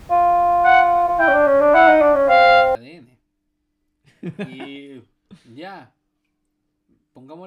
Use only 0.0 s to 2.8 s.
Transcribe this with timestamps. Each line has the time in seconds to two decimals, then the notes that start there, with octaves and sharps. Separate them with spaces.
0.10 F4
0.65 F#5
1.08 F4
1.19 E4 G5
1.28 C#4
1.33 D4
1.47 C#4
1.61 D4
1.74 E4 F#5
1.88 D#4
2.01 D4
2.15 C#4
2.29 C4 F5